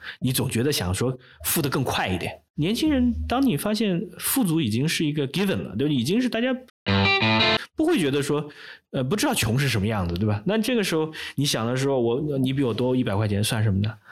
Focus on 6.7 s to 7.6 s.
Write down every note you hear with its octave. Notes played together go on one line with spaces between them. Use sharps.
G2
G4
A2
A3 F4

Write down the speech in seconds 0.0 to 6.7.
你总觉得想说富得更快一点。年轻人，当你发现富足已经是一个 given 了，对，已经是大家